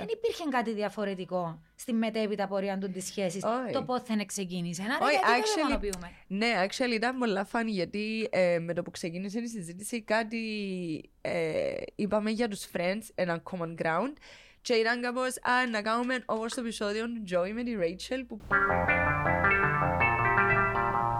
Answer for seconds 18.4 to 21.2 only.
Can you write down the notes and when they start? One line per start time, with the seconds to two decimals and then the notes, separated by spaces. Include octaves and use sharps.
18.51 G3 C#4
18.70 F2
18.88 F2 D4
19.06 D3
19.25 F2 E4
19.44 G3
19.51 A4
19.63 D3
19.82 F2
20.00 A#2 A4
20.19 A#2
20.25 G4
20.37 G3
20.50 E5
20.56 G3
20.75 A#2 D5
20.94 A#2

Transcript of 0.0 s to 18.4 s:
δεν υπήρχε κάτι διαφορετικό στη μετέπειτα πορεία του της σχέσης. Όχι. Το πότε ξεκίνησε. Άρα Όχι, γιατί το actually, δαιμονοποιούμε. ναι, actually ήταν πολλά fun γιατί ε, με το που ξεκίνησε η συζήτηση κάτι ε, είπαμε για τους friends, ένα common ground και ήταν κάπως α, να κάνουμε όπως το επεισόδιο του Joey με τη Rachel που